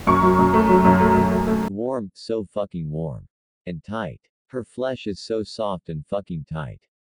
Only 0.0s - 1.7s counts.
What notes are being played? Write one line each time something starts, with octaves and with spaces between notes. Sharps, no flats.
F#2 C#6
F#3
F#2
A3
F#3
F#2
A3
F#2
A3
A3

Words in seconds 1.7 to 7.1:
warm, so fucking warm. And tight. Her flesh is so soft and fucking tight.